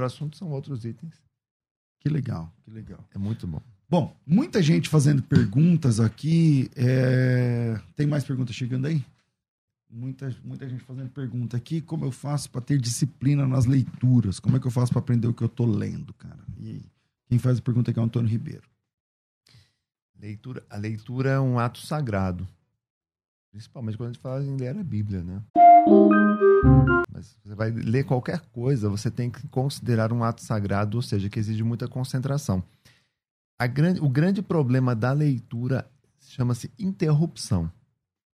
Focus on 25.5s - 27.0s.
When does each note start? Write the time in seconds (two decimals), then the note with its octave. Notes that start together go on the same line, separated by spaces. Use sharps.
25.56 D#4 F5
25.87 G#3 D#4 E4 G4
26.11 D#6 G6
26.40 G4
26.63 C#2 A#2 C#3 C4
26.87 F4 F6